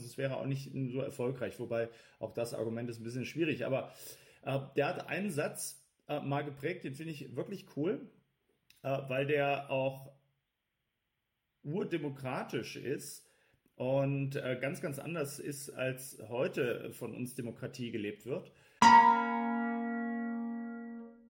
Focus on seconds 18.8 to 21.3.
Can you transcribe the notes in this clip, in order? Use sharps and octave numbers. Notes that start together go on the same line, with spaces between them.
A#3 C#4 A#5 B5